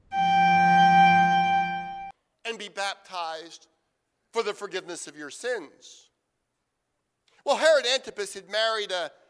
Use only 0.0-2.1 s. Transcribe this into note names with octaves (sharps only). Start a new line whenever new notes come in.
F3 G5